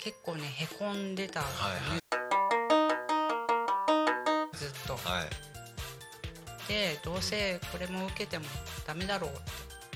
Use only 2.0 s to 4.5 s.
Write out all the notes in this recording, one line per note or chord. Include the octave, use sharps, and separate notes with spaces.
B2
G3
A#3
D#4
B2
D#4
A#3
A#3
G3
D#4
B2
D#4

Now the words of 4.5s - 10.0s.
ずっと。はいでどうせこれも受けてもダメだろう